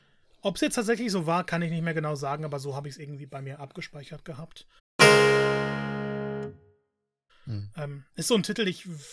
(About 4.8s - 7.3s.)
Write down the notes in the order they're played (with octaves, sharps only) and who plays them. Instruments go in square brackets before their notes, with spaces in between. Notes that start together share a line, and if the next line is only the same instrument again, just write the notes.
[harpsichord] C#2 G#3 A#4 C5